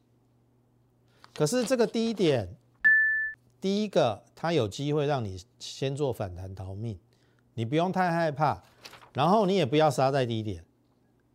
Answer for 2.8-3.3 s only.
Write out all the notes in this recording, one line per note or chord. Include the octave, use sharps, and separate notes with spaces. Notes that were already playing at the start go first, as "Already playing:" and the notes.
A6